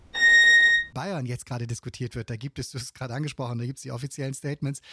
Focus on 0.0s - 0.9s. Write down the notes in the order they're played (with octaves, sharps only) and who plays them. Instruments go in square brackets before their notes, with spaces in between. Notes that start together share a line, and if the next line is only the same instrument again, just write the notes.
[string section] A#6